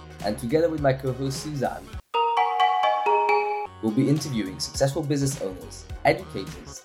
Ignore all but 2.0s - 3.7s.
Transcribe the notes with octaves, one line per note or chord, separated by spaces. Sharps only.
A#4 A#5 D#6
F#5 G#5 C#6
F#5 G#5 C#6
D#5 G#5 C#6
G#4 A#5
G#4 G#5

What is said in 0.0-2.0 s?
and together with my co host Suzanne,